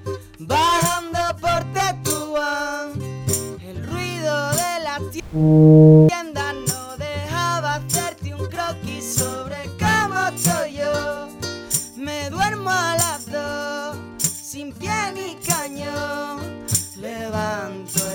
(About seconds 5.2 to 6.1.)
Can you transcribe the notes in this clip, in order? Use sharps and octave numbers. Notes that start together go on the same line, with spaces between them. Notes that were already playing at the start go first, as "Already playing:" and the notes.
D#3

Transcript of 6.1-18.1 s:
Sobre como soy yo. Me duermo a las dos, sin pie ni cañón. Levanto